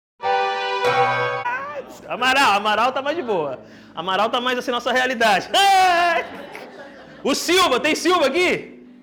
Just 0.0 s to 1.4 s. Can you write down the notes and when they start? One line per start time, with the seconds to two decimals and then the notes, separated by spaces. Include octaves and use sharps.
0.23 G4 B4 D5 G5 A#5
0.53 G4
0.85 B2 C#5 G5 C#6 E6 F6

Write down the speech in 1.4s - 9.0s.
Amaral, Amaral tá mais de boa. Amaral tá mais assim nossa realidade. O Silva, tem Silva aqui?